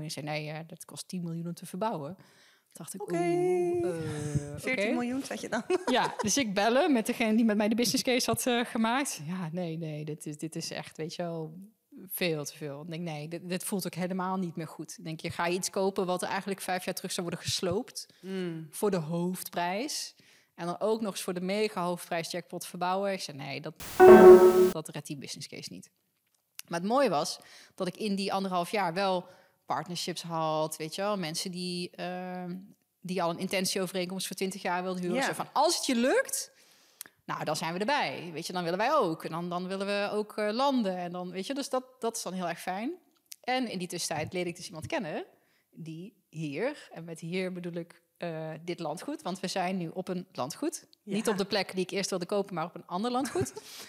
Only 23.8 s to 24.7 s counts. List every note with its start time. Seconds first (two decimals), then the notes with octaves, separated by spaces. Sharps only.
24.00 F#4
24.08 A3
24.16 F#3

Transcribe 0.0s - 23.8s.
die zei, nee, uh, dat kost 10 miljoen om te verbouwen dacht ik, oké. Okay. Uh, 14 okay. miljoen zat je dan? Ja, dus ik bellen met degene die met mij de business case had uh, gemaakt. Ja, nee, nee, dit is, dit is echt, weet je wel, veel te veel. Ik denk, nee, dit, dit, voelt ook helemaal niet meer goed. Ik denk je, ga je iets kopen wat eigenlijk vijf jaar terug zou worden gesloopt mm. voor de hoofdprijs. En dan ook nog eens voor de mega hoofdprijs jackpot verbouwen. Ik zei, nee, dat,